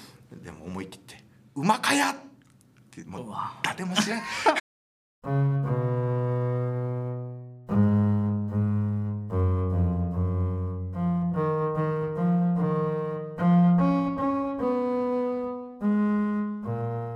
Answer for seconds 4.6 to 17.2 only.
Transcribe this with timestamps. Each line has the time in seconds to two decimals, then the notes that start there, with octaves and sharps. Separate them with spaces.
5.24 C#3
5.65 B2
7.69 G#2
8.50 G#2
9.31 F#2
9.71 F2
10.12 F#2
10.94 F3
11.34 D#3
11.75 D#3
12.16 F3
12.57 D#3
13.38 F3
13.79 C#4
14.19 C#4
14.60 B3
15.81 G#3
16.63 A#2